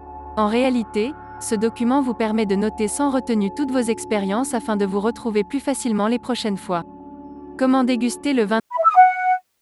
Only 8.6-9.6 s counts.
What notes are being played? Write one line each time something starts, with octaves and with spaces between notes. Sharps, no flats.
B5
E5
E6
D#6
F#5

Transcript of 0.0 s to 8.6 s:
En réalité, ce document vous permet de noter sans retenue toutes vos expériences afin de vous retrouver plus facilement les prochaines fois. Comment déguster le vin